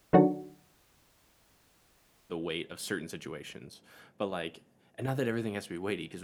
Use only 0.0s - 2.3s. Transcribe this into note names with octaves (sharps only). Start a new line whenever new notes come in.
D3 D#3 F#3 D4 F#4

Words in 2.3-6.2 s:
the weight of certain situations, but like, and not that everything has to be weighty because